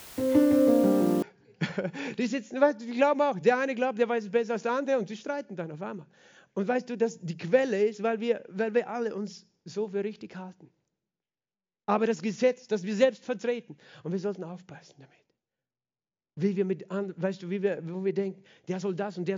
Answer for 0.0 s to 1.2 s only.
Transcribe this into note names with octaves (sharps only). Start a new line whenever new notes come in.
C4
D4
C4
A#3
G3
F3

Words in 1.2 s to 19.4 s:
Die sitzen, weißt du, die glauben auch, der eine glaubt, der weiß es besser als der andere und sie streiten dann auf einmal. Und weißt du, dass die Quelle ist, weil wir, weil wir alle uns so für richtig halten. Aber das Gesetz, das wir selbst vertreten. Und wir sollten aufpassen damit. Wie wir mit, weißt du, wie wir, wo wir denken, der soll das und der